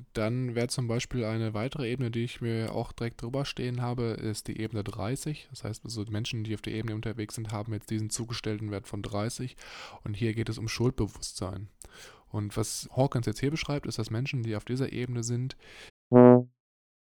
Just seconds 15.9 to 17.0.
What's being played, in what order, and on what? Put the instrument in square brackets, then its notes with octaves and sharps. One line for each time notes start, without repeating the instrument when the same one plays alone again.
[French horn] B2